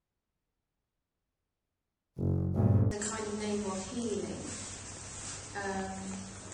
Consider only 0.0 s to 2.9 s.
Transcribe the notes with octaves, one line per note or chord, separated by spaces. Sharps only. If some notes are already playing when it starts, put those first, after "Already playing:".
F#1
G1 D2 A#2